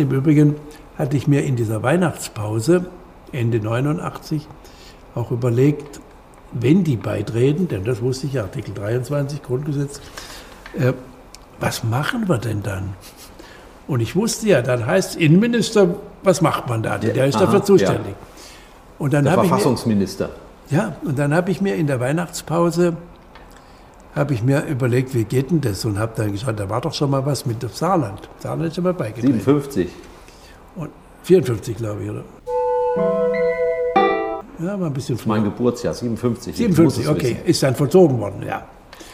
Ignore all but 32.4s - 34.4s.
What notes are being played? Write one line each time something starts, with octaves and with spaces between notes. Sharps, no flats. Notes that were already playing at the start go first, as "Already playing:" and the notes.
B4 A5
F3 G3 E5 C6
E5 B6 C7
E4 F4 G4 A4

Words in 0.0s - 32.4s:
Im Übrigen hatte ich mir in dieser Weihnachtspause Ende 89 auch überlegt, wenn die beitreten, denn das wusste ich ja, Artikel 23 Grundgesetz, äh, was machen wir denn dann? Und ich wusste ja, dann heißt Innenminister, was macht man da? Der ist Aha, dafür zuständig. Ja. Und dann der Verfassungsminister. Mir, ja, und dann habe ich mir in der Weihnachtspause habe ich mir überlegt, wie geht denn das? Und habe dann gesagt, da war doch schon mal was mit dem Saarland. Saarland ist schon mal beigetreten. 57. Und 54, glaube ich, oder?